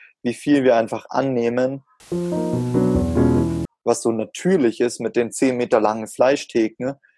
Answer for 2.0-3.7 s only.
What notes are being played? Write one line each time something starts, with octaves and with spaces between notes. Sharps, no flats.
F3
A#3 D#4
B2
F#3 B3 D4
E2
B2 G#3 C#4 F4
E3